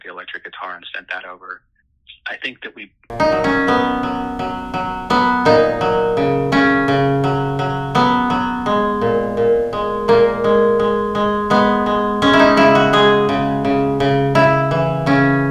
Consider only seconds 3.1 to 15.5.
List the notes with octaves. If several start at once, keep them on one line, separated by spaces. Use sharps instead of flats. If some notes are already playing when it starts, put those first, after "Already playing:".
Already playing: A#2
D#4
F#3
C#4
F#3 B3
F#3
F#3
F#3
F#3 B3
A#2 D#4
F#3
C#3
C#3 C#4
C#3
F#3
F#3
F#3 B3
F#3
G#3
A#2
A#2
G#3
A#2 A#3
G#3
G#3
G#3
G#3 B3
G#3
G#3 C#4
E4
D#4
C#3 E4
F#4
G#3 G#4
C#3
C#3
C#3
C#3 E4
E3
C#3 C#4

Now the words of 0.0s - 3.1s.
the electric guitar and sent that over. I think that we